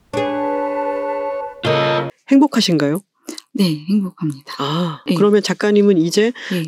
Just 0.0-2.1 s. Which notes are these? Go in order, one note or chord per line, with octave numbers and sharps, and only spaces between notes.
D4 G#4 B4 C#5 A5
C#3 A#3 F4 A4 A#4 D#5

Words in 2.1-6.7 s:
행복하신가요? 네, 행복합니다. 아 네. 그러면 작가님은 이제 네.